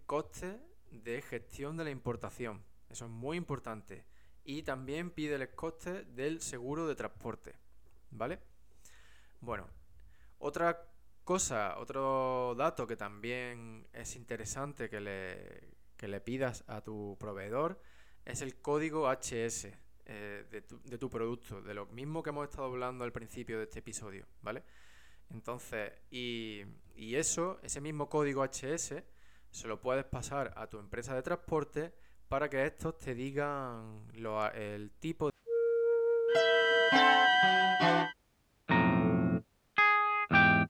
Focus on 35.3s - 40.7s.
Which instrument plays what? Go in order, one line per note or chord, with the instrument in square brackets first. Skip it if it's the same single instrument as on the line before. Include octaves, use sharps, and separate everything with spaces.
[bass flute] A#4
[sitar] E5 [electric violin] B5 G6
[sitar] C4 D4 A4 [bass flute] F#5
[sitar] F#3
E3 D4 F#4
[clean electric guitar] B1 F2 A2 A#5
G#4
E2 G#2 G4 G5